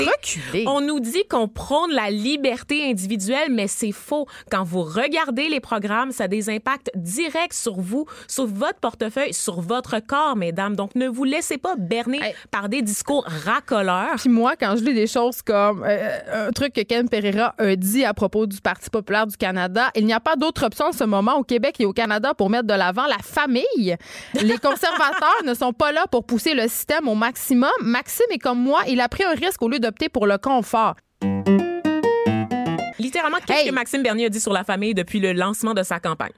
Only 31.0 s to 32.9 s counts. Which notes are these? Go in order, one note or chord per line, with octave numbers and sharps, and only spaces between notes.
G2
G3
F4
D#4
A#4
A2
B3
E3
F5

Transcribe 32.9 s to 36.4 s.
Littéralement, qu'est-ce Hey. que Maxime Bernier a dit sur la famille depuis le lancement de sa campagne?